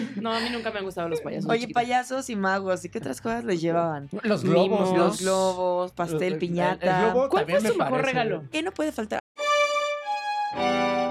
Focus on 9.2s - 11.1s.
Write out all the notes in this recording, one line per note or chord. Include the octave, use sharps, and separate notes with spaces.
D5 D6
G#5
E2 G3 F#5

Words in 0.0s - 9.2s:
No, a mí nunca me han gustado los payasos. Oye, chiquitos. payasos y magos, ¿y qué otras cosas les llevaban? Los globos, Mimos. Los globos, pastel, el- el- piñata. el globo ¿Cuál también fue me su mejor parece regalo? ¿Qué no puede faltar?